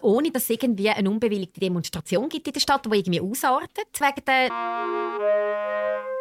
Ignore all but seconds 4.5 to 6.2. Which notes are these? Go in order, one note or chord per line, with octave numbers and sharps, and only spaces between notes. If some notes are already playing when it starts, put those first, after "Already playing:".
Already playing: A#3 F4
G#4
G#3 D#5
C5